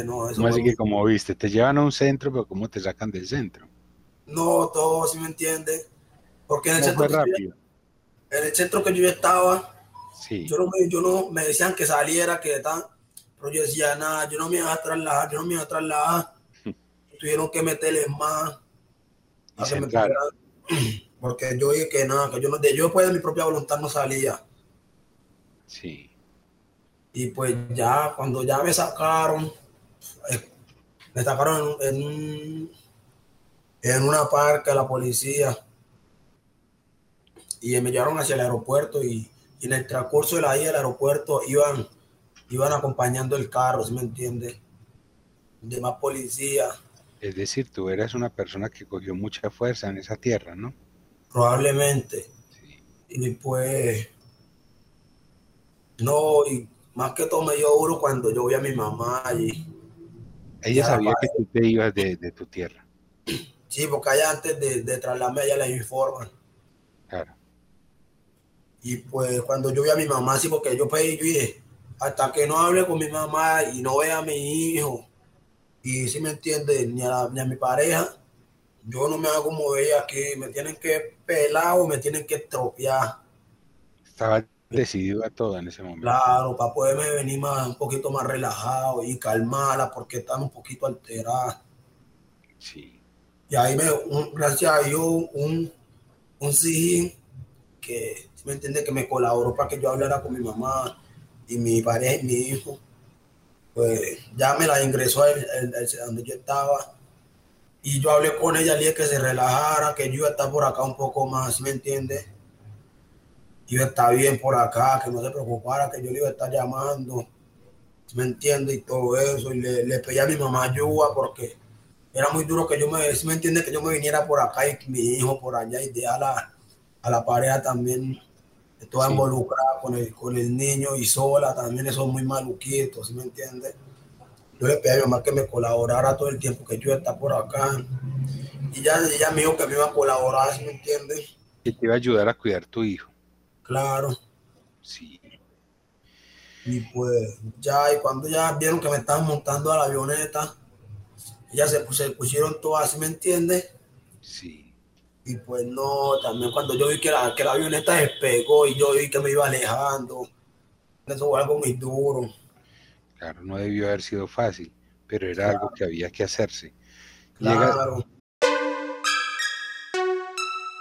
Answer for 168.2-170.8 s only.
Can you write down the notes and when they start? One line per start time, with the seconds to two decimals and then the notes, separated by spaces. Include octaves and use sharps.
168.42 D4 B4 C5
169.04 D#6 E6 G6 G#6 D7
169.39 G#6 A#6
169.94 F#4
170.38 E6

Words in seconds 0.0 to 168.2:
No, eso así que como viste, te llevan a un centro, pero ¿cómo te sacan del centro? No, todo, ¿sí me entiendes? Porque en el, centro rápido? en el centro que yo estaba, sí. yo, no, yo no me decían que saliera, que tal, pero yo decía nada, yo no me iba a trasladar, yo no me iba a trasladar. Tuvieron que meterle más. A que me porque yo dije que nada, que yo no, de yo pues de mi propia voluntad no salía. Sí. Y pues ya, cuando ya me sacaron, eh, me sacaron en, en, una parca la policía y me llevaron hacia el aeropuerto y, en el transcurso de la ida al aeropuerto iban, iban acompañando el carro, ¿sí me entiende? De más policía. Es decir, tú eras una persona que cogió mucha fuerza en esa tierra, ¿no? probablemente. Y pues, no, y más que todo me dio duro cuando yo vi a mi mamá y... Ella sabía que tú te ibas de, tu tierra. Sí, porque allá antes de, de trasladarme ella le informan. Claro. Y pues cuando yo vi a mi mamá, sí, porque yo pedí, yo dije, hasta que no hable con mi mamá y no vea a mi hijo, y si me entiende, ni ni a mi pareja, yo no me hago mover aquí, me tienen que pelar o me tienen que estropear. Estaba decidido a todo en ese momento. Claro, para poderme venir más, un poquito más relajado y calmarla porque están un poquito alteradas. Sí. Y ahí me, gracias a Dios, un, un sí que, me entiende, que me colaboró para que yo hablara con mi mamá y mi pareja y mi hijo. Pues ya me la ingresó a donde yo estaba y yo hablé con ella, le dije que se relajara, que yo iba a estar por acá un poco más, ¿me entiende? Yo está bien por acá, que no se preocupara, que yo le iba a estar llamando, ¿me entiende? Y todo eso. Y le, le pedí a mi mamá ayuda porque era muy duro que yo me, me entiende? Que yo me viniera por acá y mi hijo por allá y de a la, a la pareja también toda involucrada con el, con el niño y sola, también eso es muy maluquito, ¿sí me entiende? Yo le pedí a mi mamá que me colaborara todo el tiempo que yo está por acá. Y ya ella me dijo que me iba a colaborar, ¿sí me entiendes? Que te iba a ayudar a cuidar tu hijo. Claro. Sí. Y pues ya, y cuando ya vieron que me estaban montando a la avioneta, ya se, se pusieron todas, ¿sí me entiendes? Sí. Y pues no, también cuando yo vi que la, que la avioneta despegó y yo vi que me iba alejando, eso fue algo muy duro. Claro, no debió haber sido fácil, pero era algo que había que hacerse. Claro.